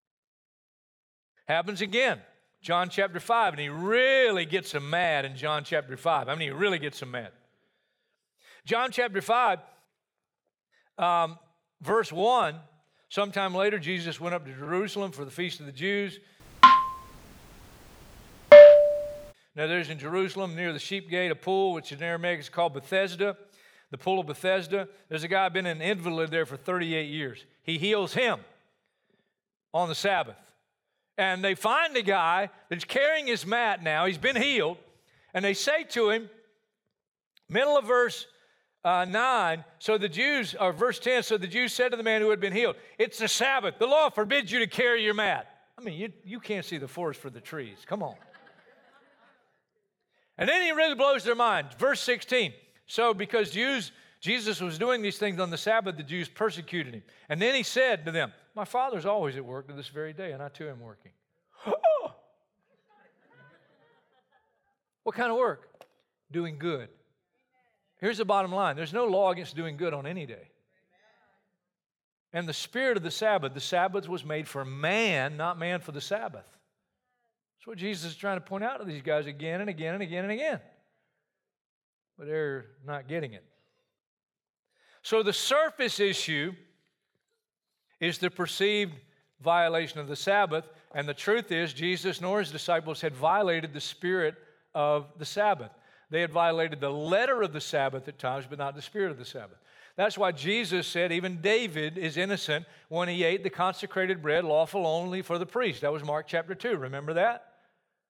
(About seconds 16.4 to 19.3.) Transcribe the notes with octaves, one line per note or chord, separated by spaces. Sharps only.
C6
D5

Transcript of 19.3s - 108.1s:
Now, there's in Jerusalem near the sheep gate a pool, which in Aramaic is called Bethesda the pool of Bethesda. There's a guy been an invalid there for 38 years. He heals him on the Sabbath. And they find the guy that's carrying his mat now. He's been healed. And they say to him, middle of verse uh, 9, so the Jews, or verse 10, so the Jews said to the man who had been healed, It's the Sabbath. The law forbids you to carry your mat. I mean, you, you can't see the forest for the trees. Come on. and then he really blows their mind. Verse 16. So, because Jews, Jesus was doing these things on the Sabbath, the Jews persecuted him. And then he said to them, My Father's always at work to this very day, and I too am working. what kind of work? Doing good. Here's the bottom line there's no law against doing good on any day. And the spirit of the Sabbath, the Sabbath was made for man, not man for the Sabbath. That's what Jesus is trying to point out to these guys again and again and again and again but they're not getting it. So the surface issue is the perceived violation of the Sabbath, and the truth is, Jesus nor his disciples had violated the spirit of the Sabbath. They had violated the letter of the Sabbath at times, but not the spirit of the Sabbath. That's why Jesus said even David is innocent when he ate the consecrated bread lawful only for the priest. That was Mark chapter 2. Remember that?